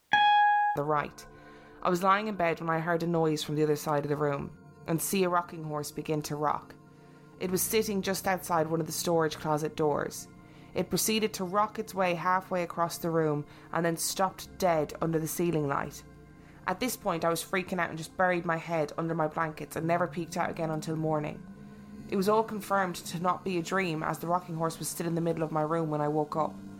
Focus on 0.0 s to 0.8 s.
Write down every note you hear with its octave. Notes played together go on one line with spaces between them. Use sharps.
G#5